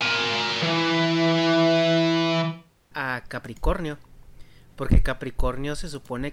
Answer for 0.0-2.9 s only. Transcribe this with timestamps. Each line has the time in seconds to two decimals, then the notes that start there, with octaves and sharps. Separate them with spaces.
0.02 A#4 G#5
0.63 E3